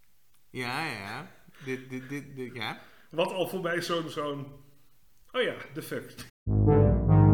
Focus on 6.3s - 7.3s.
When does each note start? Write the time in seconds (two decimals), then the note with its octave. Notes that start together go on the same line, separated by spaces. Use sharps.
6.46 G#1
6.66 G2 D3
6.86 A#1
7.06 G#2 D#3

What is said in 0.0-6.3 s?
Ja, ja. Dit, dit, dit, dit, ja. Wat al voor mij zo'n, zo'n, oh ja, de fuck,